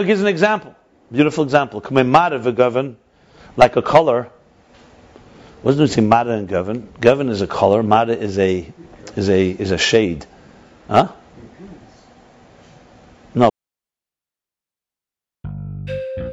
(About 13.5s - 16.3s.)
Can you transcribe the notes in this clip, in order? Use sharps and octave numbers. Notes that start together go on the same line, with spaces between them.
G1
C5
A#1 E2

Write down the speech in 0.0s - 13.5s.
he gives an example, beautiful example. Like a color. What does it say mada and govern? Govern is a color. Mada is a is a is a shade. Huh? No,